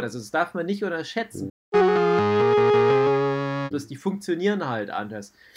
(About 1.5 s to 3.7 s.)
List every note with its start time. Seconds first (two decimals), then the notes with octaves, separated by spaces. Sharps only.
1.74 F#3 G#4
1.81 F#4
1.88 G#4
1.96 F3
2.18 G#2
2.40 A#2
2.57 A#2
2.74 A#2
2.90 C3
3.06 C#3